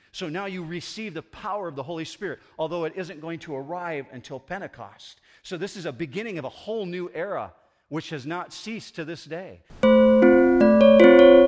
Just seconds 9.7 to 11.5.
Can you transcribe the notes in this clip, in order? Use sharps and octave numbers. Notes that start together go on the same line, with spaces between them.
A3 C5
C4 F4
A3 D5
C#5
C4 F4 C5
C#5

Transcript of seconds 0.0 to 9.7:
So now you receive the power of the Holy Spirit, although it isn't going to arrive until Pentecost. So, this is a beginning of a whole new era which has not ceased to this day.